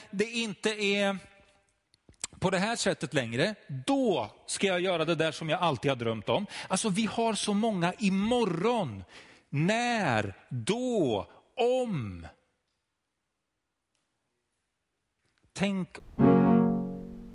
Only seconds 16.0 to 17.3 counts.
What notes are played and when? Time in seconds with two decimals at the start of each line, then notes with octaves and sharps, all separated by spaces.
16.18 C#3 F#3 A#3 C#4